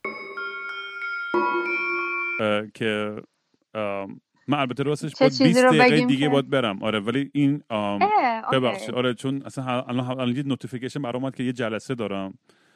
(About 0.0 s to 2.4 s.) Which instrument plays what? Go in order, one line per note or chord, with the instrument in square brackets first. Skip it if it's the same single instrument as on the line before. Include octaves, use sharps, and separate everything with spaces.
[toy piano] G4 [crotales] C#7
[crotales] F6
F6
C#7
[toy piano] F4 [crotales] C#6
[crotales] D7
C#6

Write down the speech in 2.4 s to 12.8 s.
که من البته راستش با 20 دقیقه دیگه باید برم. آره ولی این ببخشید. آره چون اصلا الان الان یه notification برام اومد که یه جلسه دارم